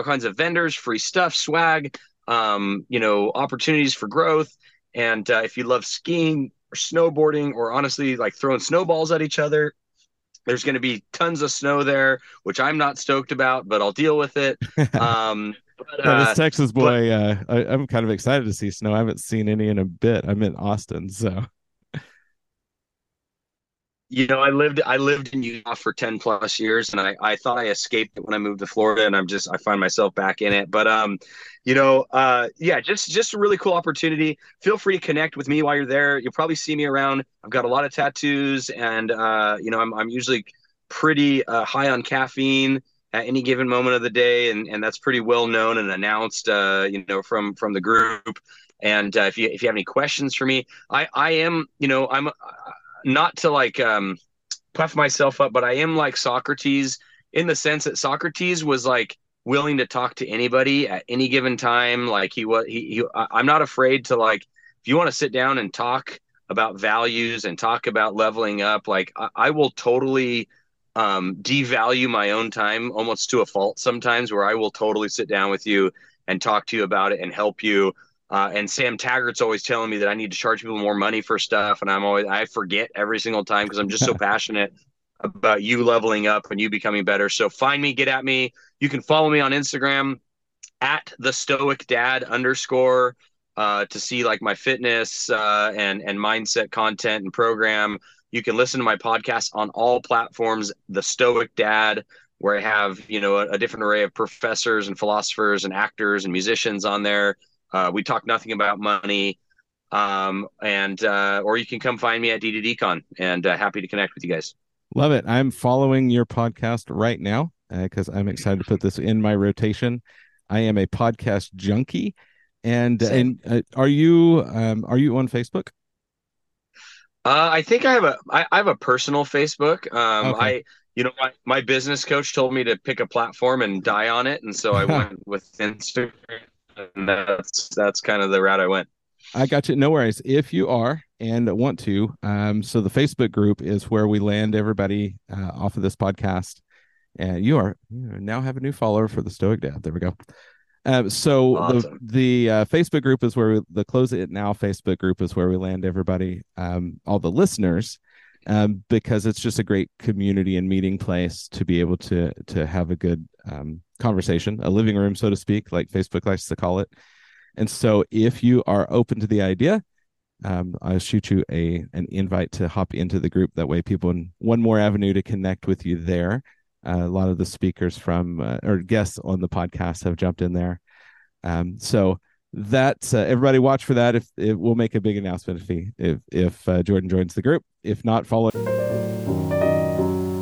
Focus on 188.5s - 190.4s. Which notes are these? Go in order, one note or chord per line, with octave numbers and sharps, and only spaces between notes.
A2 F#3 A#4
C5
D5
A2 F#3 D5
F#2 D#3 F#3
D5
F#2 D#3 F#3 D#5
F#2 F#3